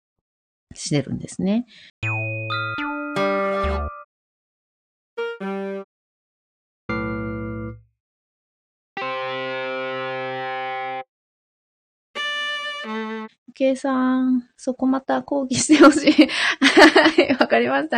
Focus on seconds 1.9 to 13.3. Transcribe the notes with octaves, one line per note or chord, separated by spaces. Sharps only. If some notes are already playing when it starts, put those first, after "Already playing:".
A2 D#7
D#6 F6 B6
D4
G3 D5
D2
A#4
G3
B1 A2 B4 D6 F6 C7
G4 C5
D5
A3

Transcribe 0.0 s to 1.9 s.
してるんですね。